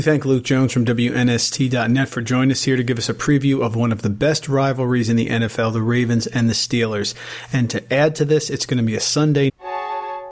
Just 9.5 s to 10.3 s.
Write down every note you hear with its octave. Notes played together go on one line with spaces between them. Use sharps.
F#4 G#4 C#5 A5